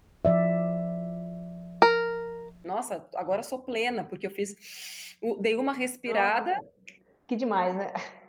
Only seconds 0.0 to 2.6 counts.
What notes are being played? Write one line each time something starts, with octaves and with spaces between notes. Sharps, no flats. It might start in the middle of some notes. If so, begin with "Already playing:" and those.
F3 D5 E5
A#4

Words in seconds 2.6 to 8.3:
Nossa, agora sou plena, porque eu fiz, dei uma respirada. Nossa, que demais, né?